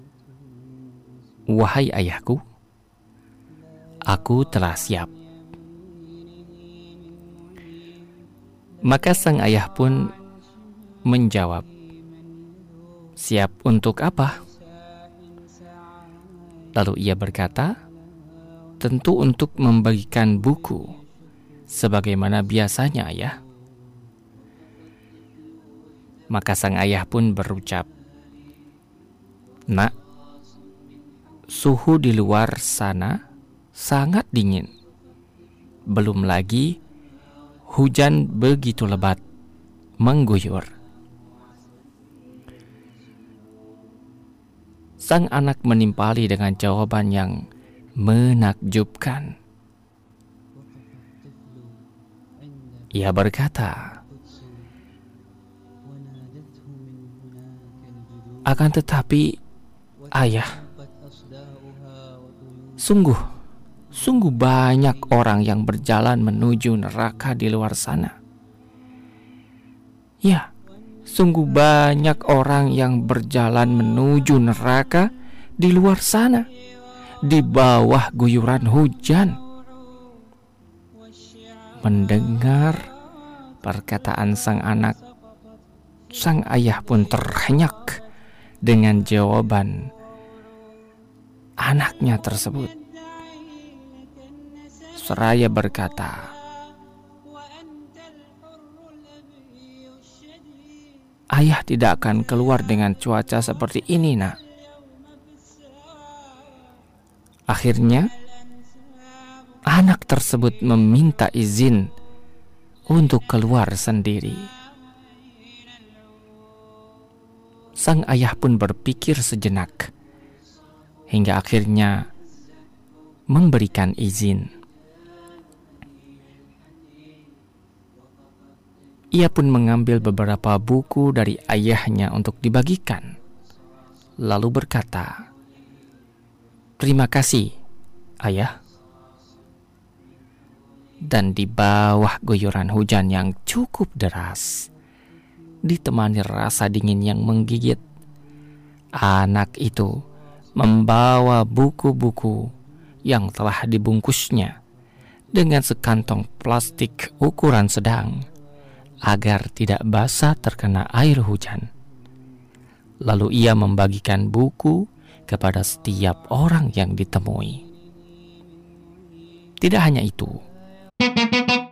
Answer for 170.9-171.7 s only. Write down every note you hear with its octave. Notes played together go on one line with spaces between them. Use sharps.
B3
A#3
B3
B3